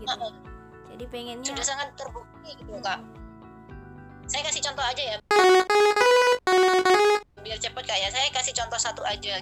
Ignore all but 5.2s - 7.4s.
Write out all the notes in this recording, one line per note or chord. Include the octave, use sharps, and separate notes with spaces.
G#4
F#4
G#4
G#4
B4
F#4
F#4
G#4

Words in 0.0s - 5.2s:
gitu. Uh, jadi pengennya sudah sangat terbukti gitu hmm. Saya kasih contoh aja ya